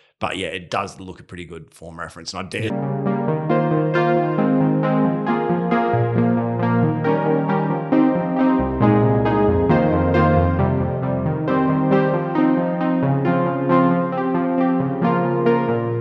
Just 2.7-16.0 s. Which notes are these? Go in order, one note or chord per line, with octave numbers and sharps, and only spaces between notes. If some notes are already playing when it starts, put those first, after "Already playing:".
Already playing: C#3 G3 A#3
C#3
G3 A#3
D#3
A#3 F4 C5
D#3
A#3 F4 C5
D#3
G#3 C4
D#3
G#3 C4
F3
A#3 F4 G#4
F3
A#3 F4 G#4
A#2
F3 A#3
A#2
F3 A#3
D#3
G3 C#4 G4 A#4
D#3
G3 C#4 G4 A#4
F3
C4 D#4 G4
F3
C4 D#4 G4
C2
A#2 G#3 D#4 G#4
C2
A#2 G#3 D#4 G#4
F2
D#3 A#3 F4 C5
F2
D#3 A#3 F4 C5
F2
C3 G3
F2
C3 G3
D#3
G3 C4 G4 C5
D#3
G3 C4 G4 C5
F3
C4 D#4
F3
C4 D#4
C#3
F3 C4 F4
C#3
F3 C4 F4
F3
C4
G4
F3
C4 G4
C#3
F3 A#3 F4 A#4
C#3
F3 A#3 F4 A#4
A#2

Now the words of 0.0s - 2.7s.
but yeah, it does look a pretty good form reference, and I dare Yeah.